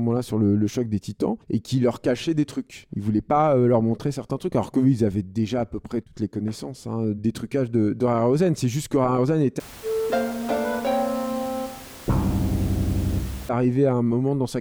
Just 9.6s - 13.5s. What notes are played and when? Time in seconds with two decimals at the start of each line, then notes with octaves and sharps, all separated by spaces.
9.83 A4
10.12 A#3 C5 F5
10.49 A3 D4 F5
10.63 B4
10.85 C4 C#5 G5
12.08 F#1 C2 G#2 B2